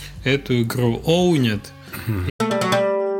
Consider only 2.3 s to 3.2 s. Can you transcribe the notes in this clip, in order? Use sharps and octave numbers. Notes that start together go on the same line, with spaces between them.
A3
G3
F#3
G3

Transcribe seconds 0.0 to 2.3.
эту игру оунят, угу.